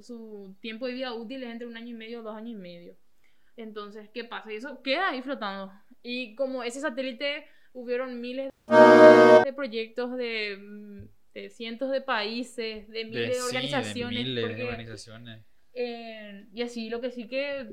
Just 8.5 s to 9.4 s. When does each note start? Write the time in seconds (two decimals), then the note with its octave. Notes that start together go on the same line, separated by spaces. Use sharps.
8.70 B2 A#3 D#4